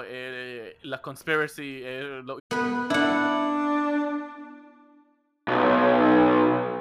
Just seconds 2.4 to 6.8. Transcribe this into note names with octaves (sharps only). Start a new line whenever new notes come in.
B3 B4
D4 E4 F#5
B1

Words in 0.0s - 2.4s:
eh, las conspiracy, eh, los